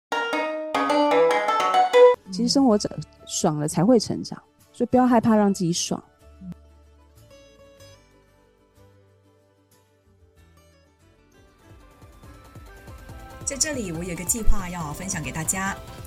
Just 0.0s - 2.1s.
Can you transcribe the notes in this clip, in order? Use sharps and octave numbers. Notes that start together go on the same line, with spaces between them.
A#4
D#4
C#3
D4
E3
G#3
A4
F#3
F#5
B4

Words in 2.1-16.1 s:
其实生活者爽了才会成长，所以不要害怕让自己爽。在这里，我有一个计划要分享给大家。